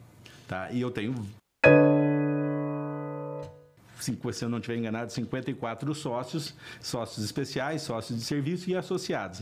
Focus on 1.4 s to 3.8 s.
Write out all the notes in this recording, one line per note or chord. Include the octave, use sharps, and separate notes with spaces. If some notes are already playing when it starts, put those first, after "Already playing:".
D3 B4 C#5 D#5 G#6 D#7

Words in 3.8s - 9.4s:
se eu não estiver enganado, 54 sócios, sócios especiais, sócios de serviço e associados.